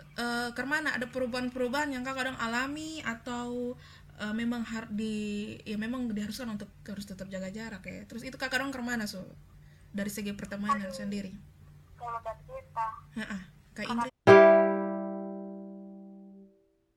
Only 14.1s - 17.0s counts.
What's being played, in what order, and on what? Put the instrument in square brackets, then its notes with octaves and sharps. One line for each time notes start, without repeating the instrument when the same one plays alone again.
[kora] G3 E4 G4 F5